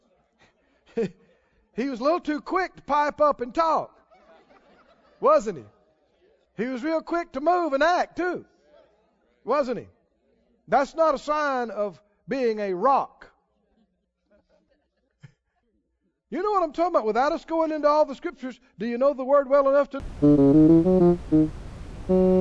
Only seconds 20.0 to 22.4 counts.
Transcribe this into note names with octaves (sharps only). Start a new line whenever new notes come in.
D3
C#3
D#3
E3
F#3
F3
D#3
F#3